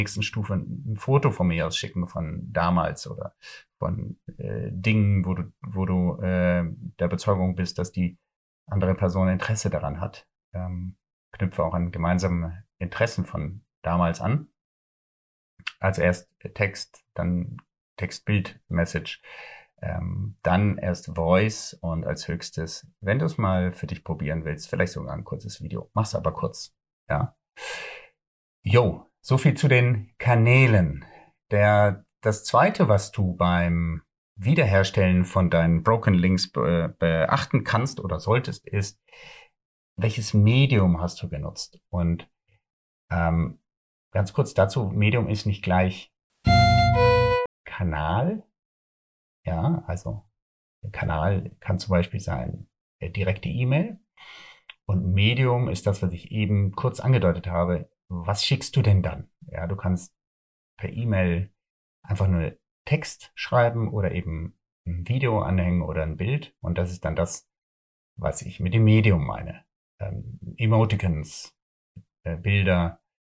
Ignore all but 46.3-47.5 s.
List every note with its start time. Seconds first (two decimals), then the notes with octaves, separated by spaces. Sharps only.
46.47 B1 F#2 A#2 F5
46.95 B4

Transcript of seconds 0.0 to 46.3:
nächsten Stufe ein Foto von mir aus schicken von damals oder von äh, Dingen, wo du, wo du äh, der Bezeugung bist, dass die andere Person Interesse daran hat. Ähm, knüpfe auch an gemeinsame Interessen von damals an. Also erst Text, dann Text-Bild-Message, ähm, dann erst Voice und als höchstes, wenn du es mal für dich probieren willst, vielleicht sogar ein kurzes Video. Mach's aber kurz, ja. Jo, so viel zu den Kanälen. Der, das zweite, was du beim Wiederherstellen von deinen Broken Links be beachten kannst oder solltest, ist, welches Medium hast du genutzt? Und ähm, ganz kurz dazu, Medium ist nicht gleich